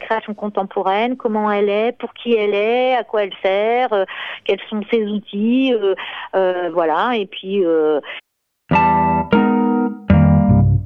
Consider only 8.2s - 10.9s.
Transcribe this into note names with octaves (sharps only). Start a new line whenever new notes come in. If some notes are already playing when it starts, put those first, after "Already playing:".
E2 G3 A5
G#3 B3 D#4 A#4
F2 D#3 G3 A#3
B1 G2 C3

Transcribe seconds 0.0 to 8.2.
création contemporaine, comment elle est, pour qui elle est, à quoi elle sert, euh, quels sont ses outils, euh, euh, voilà. Et puis euh,